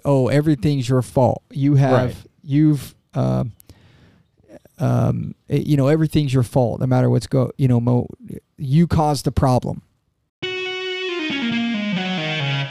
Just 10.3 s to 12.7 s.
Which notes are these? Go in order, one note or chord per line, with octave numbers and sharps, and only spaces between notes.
F#4
F4
D#4
C#4
A#3
A#3
G#3
F3
F#3
D#3
C#3